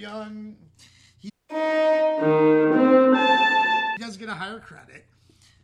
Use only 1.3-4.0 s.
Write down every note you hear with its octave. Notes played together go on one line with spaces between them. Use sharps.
D#4
D#3
C4
A5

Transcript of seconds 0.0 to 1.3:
Young, he